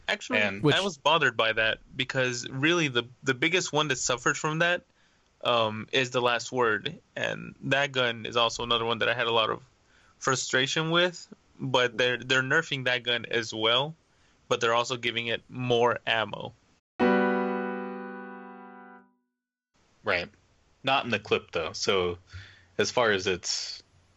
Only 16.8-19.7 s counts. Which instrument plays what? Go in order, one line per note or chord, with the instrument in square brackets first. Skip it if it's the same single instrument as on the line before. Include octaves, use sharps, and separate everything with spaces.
[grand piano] G3 B3 F#4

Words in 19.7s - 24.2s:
Right. Not in the clip though. So as far as its